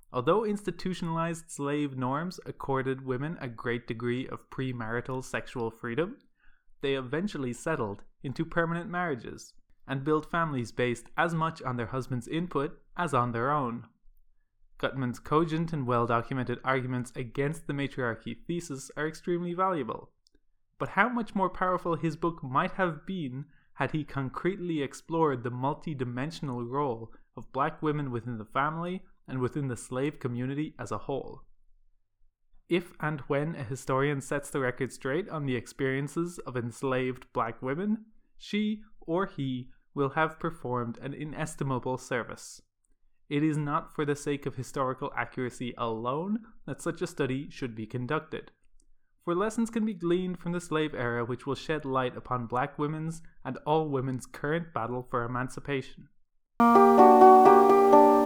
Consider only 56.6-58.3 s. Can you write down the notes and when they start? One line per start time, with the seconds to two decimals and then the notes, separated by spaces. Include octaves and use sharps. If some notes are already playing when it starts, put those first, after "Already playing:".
Already playing: A#3
56.75 G4
56.98 D4 F#4
57.21 F#4
57.45 A#3 G4
57.69 G4
57.93 D4